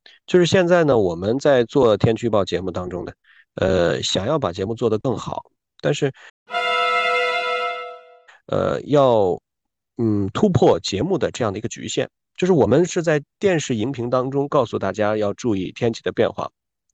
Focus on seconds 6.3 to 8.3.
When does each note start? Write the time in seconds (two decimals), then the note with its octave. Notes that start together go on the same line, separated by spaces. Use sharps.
6.51 B4 E5 F5